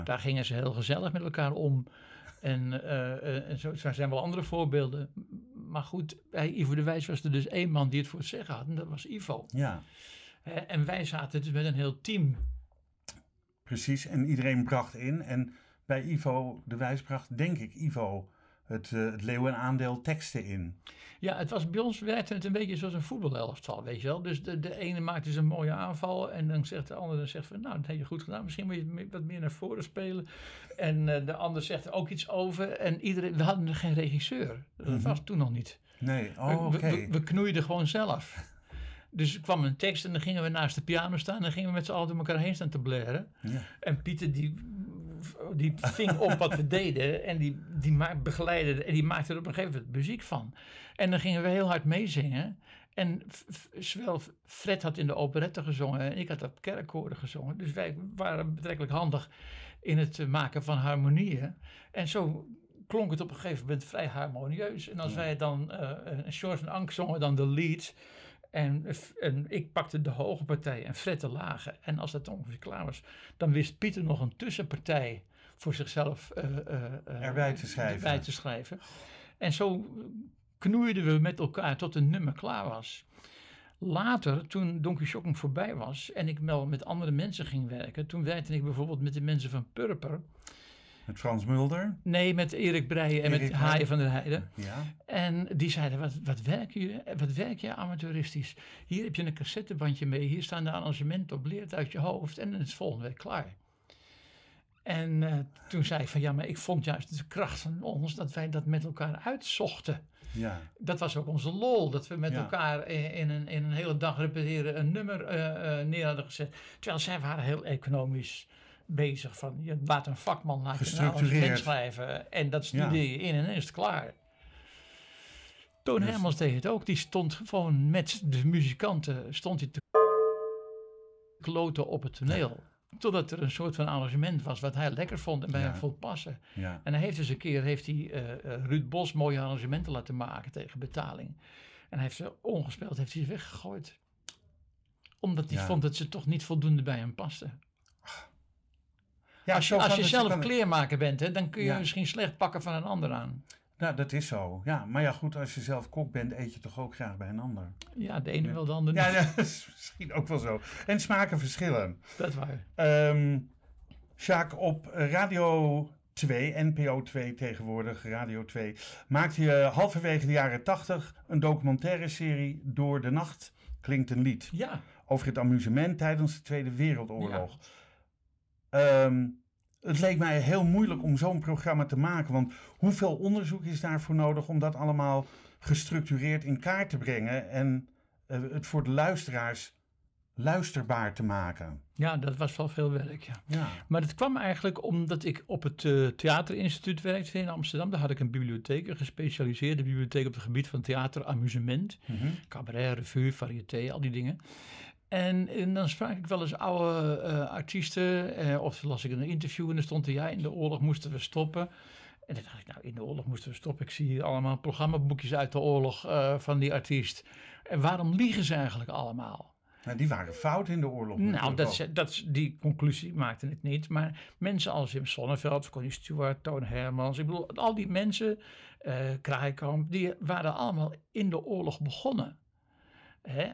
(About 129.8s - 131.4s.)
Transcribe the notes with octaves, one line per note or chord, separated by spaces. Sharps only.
A4 C#5 D#5 F#5 C6 D#6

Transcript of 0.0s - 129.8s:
daar gingen ze heel gezellig met elkaar om. En, eh, en zo, zo zijn wel andere voorbeelden. Maar goed, bij Ivo de Wijs was er dus één man die het voor het zeggen had. En dat was Ivo. ja, En wij zaten dus met een heel team. precies. En iedereen bracht in. En bij Ivo de Wijs bracht, denk ik, Ivo het, eh het leeuwenaandeel teksten in. Ja, het was bij ons werkte het een beetje zoals een voetbalelftal, weet je wel. Dus de, de ene maakt dus een mooie aanval en dan zegt de andere zegt van, nou, dat heb je goed gedaan. Misschien moet je wat meer naar voren spelen. En eh, de ander zegt er ook iets over. En iedereen, we hadden geen regisseur. Dat was toen nog niet. Nee, oh, oké. we, we, we knoeiden gewoon zelf. Dus er kwam een tekst en dan gingen we naast de piano staan en dan gingen we met z'n allen door elkaar heen staan te blaren. Ja. En Pieter die, die ving op wat we deden en die, die ma- begeleidde en die maakte er op een gegeven moment muziek van. En dan gingen we heel hard meezingen. En zowel Fred had in de operette gezongen en ik had op kerkkoren gezongen. Dus wij waren betrekkelijk handig in het maken van harmonieën. En zo klonk het op een gegeven moment vrij harmonieus. En als wij dan, en George en Ank zongen dan de lead. En, en ik pakte de hoge partij en Fred de lage. En als dat ongeveer klaar was, dan wist Pieter nog een tussenpartij voor zichzelf eh, Erbij te schrijven. erbij te schrijven. En zo knoeiden we met elkaar tot een nummer klaar was. Later, toen Donkey Shocking voorbij was en ik wel met andere mensen ging werken, toen werkte ik bijvoorbeeld met de mensen van Purper. Met Frans Mulder. Nee, met Erik Breien en Erik met. Haaien van der Heijden. Ja. En die zeiden, wat, wat, werk je, wat werk je amateuristisch? Hier heb je een cassettebandje mee, hier staan de arrangementen op, leer het uit je hoofd en het is volgende week klaar. En eh, toen zei ik van, ja, maar ik vond juist de kracht van ons dat wij dat met elkaar uitzochten. Ja. Dat was ook onze lol, dat we met Ja. elkaar in, een, in een hele dag repeteren een nummer eh, neer hadden gezet. Terwijl zij waren heel economisch bezig van, je laat een vakman laat je arrangement schrijven en dat studeer je in en dan is het klaar. Toon Dus- Hermans deed het ook, die stond gewoon met de muzikanten, stond hij te